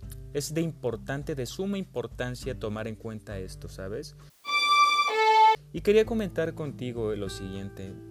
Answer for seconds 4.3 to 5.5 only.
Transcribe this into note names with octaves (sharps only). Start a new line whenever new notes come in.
D6
A4